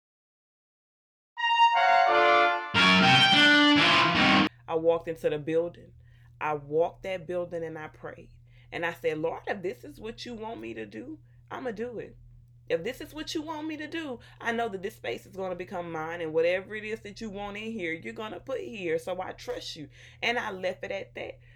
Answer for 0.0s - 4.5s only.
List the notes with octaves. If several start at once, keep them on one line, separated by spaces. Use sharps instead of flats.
A#5
C5 C#5 F5 F#5 A#5
D4 F4 A4 D5
F#2 A#4
C3 G5
G5
D4
E3 F4
C2 D#3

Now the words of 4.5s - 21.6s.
I walked into the building. I walked that building and I prayed. And I said, Lord, if this is what you want me to do, I'm going to do it if this is what you want me to do, I know that this space is going to become mine, and whatever it is that you want in here, you're going to put here. So I trust you. And I left it at that,